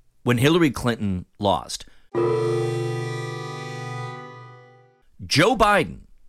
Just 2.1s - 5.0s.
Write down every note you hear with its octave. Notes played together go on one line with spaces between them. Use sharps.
B2 D3 B3 F4 G4 A4 A#4 G5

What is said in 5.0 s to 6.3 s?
Joe Biden,